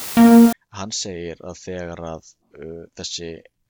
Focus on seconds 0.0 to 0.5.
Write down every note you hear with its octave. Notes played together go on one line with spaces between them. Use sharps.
A#3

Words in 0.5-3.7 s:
hann segir að þegar að uh, þessi